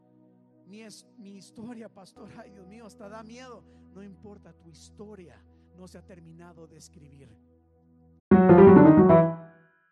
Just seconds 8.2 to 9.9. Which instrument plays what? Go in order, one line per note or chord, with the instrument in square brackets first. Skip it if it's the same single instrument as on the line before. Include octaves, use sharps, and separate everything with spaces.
[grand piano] F#3 F#4
F3 F4
G3 G4
F#3 F#4
D3 D4
D#3 D#4
F#3 F#4
E3 E4